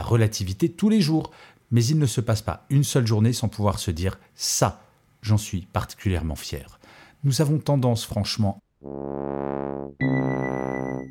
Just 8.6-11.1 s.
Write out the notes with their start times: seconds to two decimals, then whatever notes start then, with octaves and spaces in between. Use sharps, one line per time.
8.84 C#2
10.01 C2 C#3 C4 B6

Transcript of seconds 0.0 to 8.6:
relativité tous les jours, mais il ne se passe pas une seule journée sans pouvoir se dire ça, j'en suis particulièrement fier. Nous avons tendance franchement